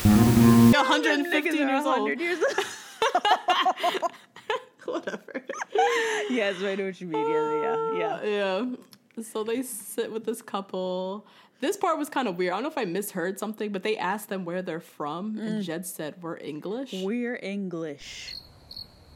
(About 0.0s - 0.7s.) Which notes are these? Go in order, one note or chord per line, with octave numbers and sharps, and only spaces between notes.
G#2
A#2
B2
A#2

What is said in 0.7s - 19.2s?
hundred and fifteen niggas are years old. years old. Whatever. yes, I know what you mean. Yeah, yeah, yeah. Yeah. So they sit with this couple. This part was kind of weird. I don't know if I misheard something, but they asked them where they're from, and Mm. Jed said, We're English. We're English.